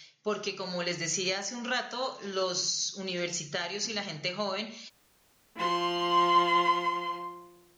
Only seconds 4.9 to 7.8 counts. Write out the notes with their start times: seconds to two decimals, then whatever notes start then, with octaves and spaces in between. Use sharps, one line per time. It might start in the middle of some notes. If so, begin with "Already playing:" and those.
5.57 F3 C6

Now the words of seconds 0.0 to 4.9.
porque como les decía hace un rato, los universitarios y la gente joven